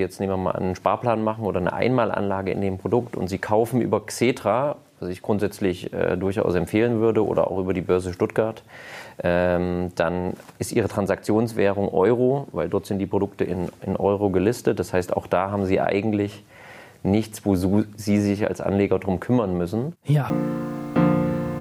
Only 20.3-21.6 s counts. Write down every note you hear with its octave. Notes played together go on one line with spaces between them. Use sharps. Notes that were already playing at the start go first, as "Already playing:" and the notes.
Already playing: D3 F3 A#3
D3 F3 A#3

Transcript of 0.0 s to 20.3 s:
jetzt nehmen wir mal einen Sparplan machen oder eine Einmalanlage in dem Produkt und Sie kaufen über Xetra, was ich grundsätzlich äh, durchaus empfehlen würde, oder auch über die Börse Stuttgart, ähm, dann ist Ihre Transaktionswährung Euro, weil dort sind die Produkte in, in Euro gelistet. Das heißt, auch da haben Sie eigentlich nichts, wo Sie sich als Anleger drum kümmern müssen. Ja,